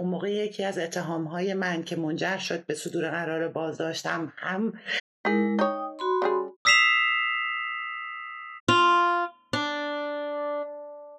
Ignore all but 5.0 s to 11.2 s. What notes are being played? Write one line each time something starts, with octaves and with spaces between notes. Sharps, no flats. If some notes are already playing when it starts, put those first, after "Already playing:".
G#3 D#4 E4 G#4 A#4
D#4 C#5 G5 D#6
F#4 B5 C6
C#3 G3 G#4
D#6 E6 B6 C7 E7 F7
F4
D4